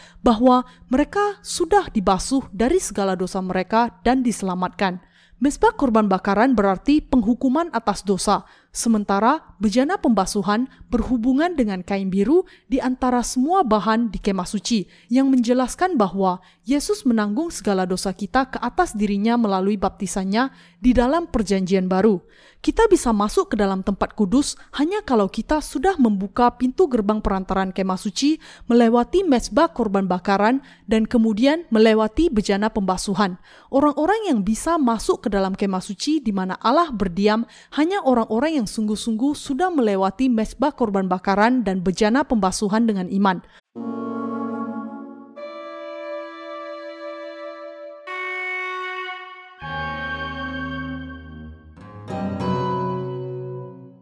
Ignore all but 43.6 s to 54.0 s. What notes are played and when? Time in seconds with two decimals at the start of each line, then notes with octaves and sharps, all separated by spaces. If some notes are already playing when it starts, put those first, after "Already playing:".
43.76 A#2 A3 C#4
45.37 E4 D5
48.07 F#4
49.62 D#2 C4 C#5 G#5 G6
51.77 F2 G#2
52.08 F#2 B2 G3 G4 D#5
52.40 C3 F#3 B4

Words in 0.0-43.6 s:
bahwa mereka sudah dibasuh dari segala dosa mereka dan diselamatkan. Mesbah korban bakaran berarti penghukuman atas dosa, sementara bejana pembasuhan berhubungan dengan kain biru di antara semua bahan di kemah suci yang menjelaskan bahwa Yesus menanggung segala dosa kita ke atas dirinya melalui baptisannya di dalam perjanjian baru. Kita bisa masuk ke dalam tempat kudus hanya kalau kita sudah membuka pintu gerbang perantaran kemah suci, melewati mesbah korban bakaran, dan kemudian melewati bejana pembasuhan. Orang-orang yang bisa masuk ke dalam kemah suci di mana Allah berdiam hanya orang-orang yang sungguh-sungguh sudah melewati mesbah korban bakaran dan bejana pembasuhan dengan iman.